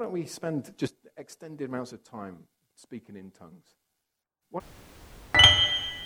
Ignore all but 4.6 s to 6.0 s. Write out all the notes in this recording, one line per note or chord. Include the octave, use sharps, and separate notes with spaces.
B6 F#7 G7